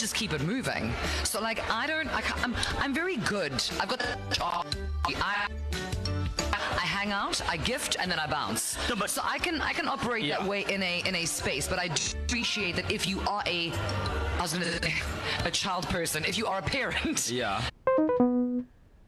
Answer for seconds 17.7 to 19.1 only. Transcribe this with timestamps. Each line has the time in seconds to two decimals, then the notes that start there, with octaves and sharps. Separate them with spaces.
17.87 C5
17.98 D#4
18.09 B4
18.20 B3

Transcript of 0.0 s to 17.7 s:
just keep it moving. So like I don't. I, ca- I'm I'm very good. I've got. I, I hang out, I gift, and then I bounce. No, but- so I can I can operate that way in a in a space, but I do appreciate that if you are a I was gonna say, a child person, if you are a parent, Yeah.